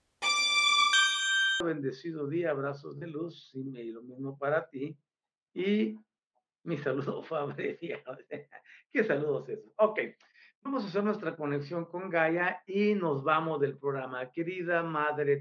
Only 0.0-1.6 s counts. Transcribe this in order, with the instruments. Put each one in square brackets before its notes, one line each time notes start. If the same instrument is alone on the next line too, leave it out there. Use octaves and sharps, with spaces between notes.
[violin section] D6
[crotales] G6 G7